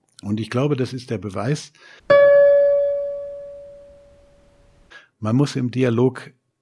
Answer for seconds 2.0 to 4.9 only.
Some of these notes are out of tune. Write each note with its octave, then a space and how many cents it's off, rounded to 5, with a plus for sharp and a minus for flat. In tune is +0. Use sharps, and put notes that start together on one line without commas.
C#5 +45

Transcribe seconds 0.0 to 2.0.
Und ich glaube, das ist der Beweis,